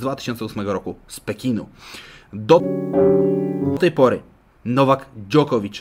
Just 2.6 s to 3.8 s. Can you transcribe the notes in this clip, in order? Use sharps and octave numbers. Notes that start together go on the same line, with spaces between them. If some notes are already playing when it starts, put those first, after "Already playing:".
Already playing: D3 F#3 C#4 G4 C#5
D3 F#3 C#4 G4 C#5
C#3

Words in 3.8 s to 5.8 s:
tej pory Nowak Djokovic